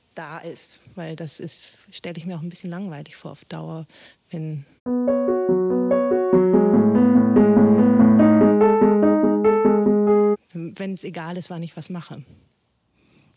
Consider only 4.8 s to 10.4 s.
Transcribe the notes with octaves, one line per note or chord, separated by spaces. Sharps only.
B3
C#5
F#4
F#3
B3
C#5
F#4
F#3
G#3
A2
B3
A2
G#3
A2
B3
A2
D#4
G#3
A4
G#3
D#4
G#3
A4
G#3
G#3
G#4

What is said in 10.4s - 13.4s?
wenn es egal ist, wann ich was mache.